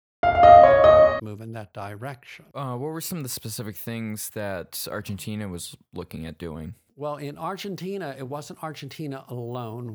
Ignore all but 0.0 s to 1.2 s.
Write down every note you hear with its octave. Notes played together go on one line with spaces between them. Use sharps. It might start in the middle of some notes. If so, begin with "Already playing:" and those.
F5
F5
D#5
C#5
D#5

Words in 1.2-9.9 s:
move in that direction. Uh, what were some of the specific things that Argentina was looking at doing? Well, in Argentina, it wasn't Argentina alone.